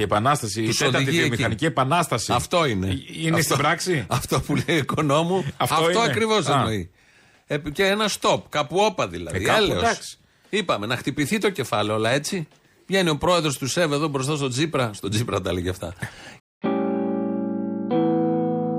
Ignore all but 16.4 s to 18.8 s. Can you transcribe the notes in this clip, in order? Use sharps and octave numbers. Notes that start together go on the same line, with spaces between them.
A2 G3 C#4 G4
A2 E3 B3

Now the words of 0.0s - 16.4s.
Η επανάσταση, η Τους τέταρτη οδηγεί βιομηχανική εκεί. επανάσταση. Αυτό είναι. Είναι αυτό, στην πράξη; Αυτό που λέει ο οικονόμου. Αυτό Αυτό, είναι. ακριβώς Α. εννοεί. Ε, και ένα stop, κάπου όπα δηλαδή. Ε, κάπου, Έλεος. εντάξει. Είπαμε να χτυπηθεί το κεφάλαιο, όλα έτσι. Βγαίνει ο πρόεδρος του ΣΕΒ εδώ μπροστά στον Τζίπρα. Στον Τζίπρα τα έλεγε αυτά.